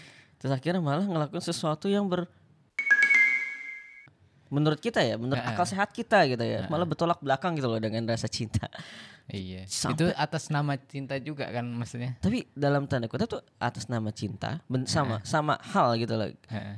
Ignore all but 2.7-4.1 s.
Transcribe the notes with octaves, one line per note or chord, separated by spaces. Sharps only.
C#7
G#6
C#7
C7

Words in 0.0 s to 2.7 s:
Terus akhirnya malah ngelakuin sesuatu yang ber